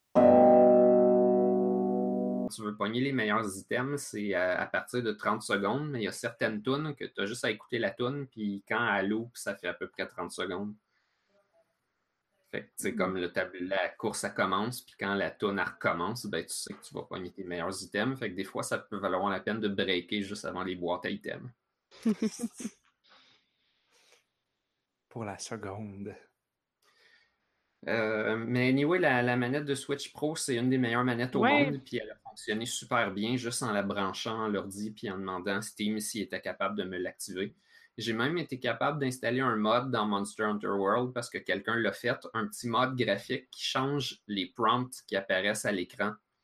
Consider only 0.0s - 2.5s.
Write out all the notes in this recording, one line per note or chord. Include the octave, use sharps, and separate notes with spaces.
G2 B2 E5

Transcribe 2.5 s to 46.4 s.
tu veux pogner les meilleurs items, c'est à, partir de 30 secondes, mais il y a certaines tunes que tu as juste à écouter la tune, puis quand elle loop, ça fait à peu près 30 secondes. Fait que, c'est comme le la course, ça commence, puis quand la tune recommence, ben, tu sais que tu vas pogner tes meilleurs items. Fait que des fois, ça peut valoir la peine de breaker juste avant les boîtes à items. Pour la seconde. Euh, mais anyway, la, la, manette de Switch Pro, c'est une des meilleures manettes au monde, puis elle a fonctionné super bien juste en la branchant en l'ordi puis en demandant à Steam s'il était capable de me l'activer. J'ai même été capable d'installer un mod dans Monster Hunter World parce que quelqu'un l'a fait, un petit mode graphique qui change les prompts qui apparaissent à l'écran.